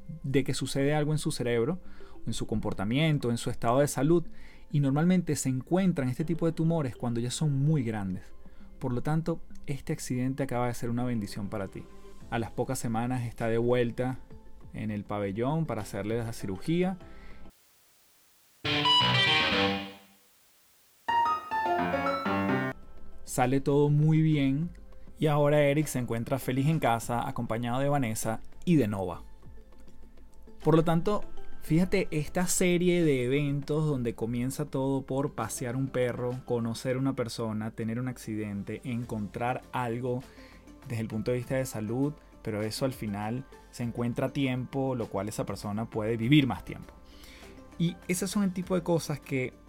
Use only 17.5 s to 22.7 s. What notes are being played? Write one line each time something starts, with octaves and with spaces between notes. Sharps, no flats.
D3
B5
B1
G4
D#3
D#2
G2
A#5
D#6
A5
F4
F2
C#4
E6
G2
C3